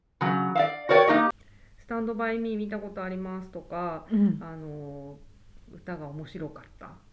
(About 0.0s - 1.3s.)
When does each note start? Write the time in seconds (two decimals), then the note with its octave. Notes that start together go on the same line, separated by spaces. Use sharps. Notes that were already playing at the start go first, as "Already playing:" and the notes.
0.21 C#3 F#3
0.55 D5 E5 F5
0.89 F#4 A#4 C#5 D5 G5
1.07 A#3 D#4 G4 D#5